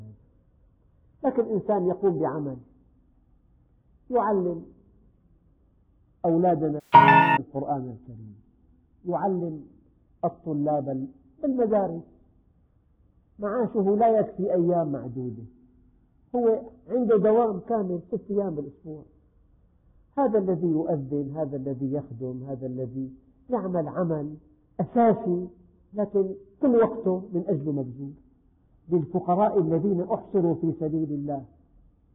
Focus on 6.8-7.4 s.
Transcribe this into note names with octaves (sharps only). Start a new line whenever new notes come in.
C#3 E3 G#3 A#5
A5
A#5